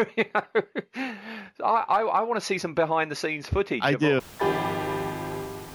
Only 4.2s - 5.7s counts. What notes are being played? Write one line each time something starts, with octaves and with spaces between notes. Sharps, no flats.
G#1 F3 G4 B5 A6